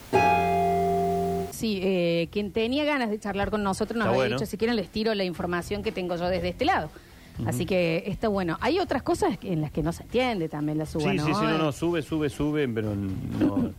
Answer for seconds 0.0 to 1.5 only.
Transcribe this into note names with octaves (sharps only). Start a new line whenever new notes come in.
F2 G4 F5 G#5